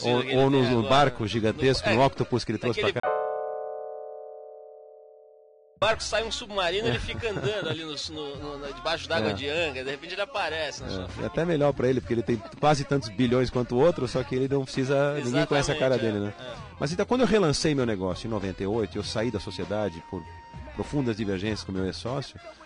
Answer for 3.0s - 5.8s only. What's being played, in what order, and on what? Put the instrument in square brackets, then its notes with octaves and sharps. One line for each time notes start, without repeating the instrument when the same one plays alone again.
[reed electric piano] A4 C5 D5 D#5 F#5